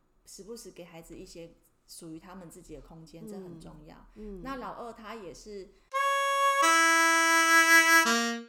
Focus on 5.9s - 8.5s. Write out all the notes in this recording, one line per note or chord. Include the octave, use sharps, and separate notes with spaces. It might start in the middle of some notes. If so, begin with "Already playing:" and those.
C#5
E4
A#3